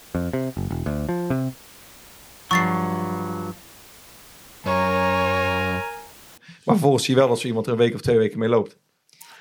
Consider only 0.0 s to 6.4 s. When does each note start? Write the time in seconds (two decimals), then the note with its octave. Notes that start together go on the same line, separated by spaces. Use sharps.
0.15 F2
0.33 C3
0.57 F#1
0.71 E1
0.86 D2
1.09 F3
1.30 C3
2.51 G2 F3 F#3 C#6 A6 C7
4.66 F#2 A#4 C#5 G#5 A#5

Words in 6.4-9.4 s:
Maar vervolgens zie je wel als iemand er een week of twee weken mee loopt.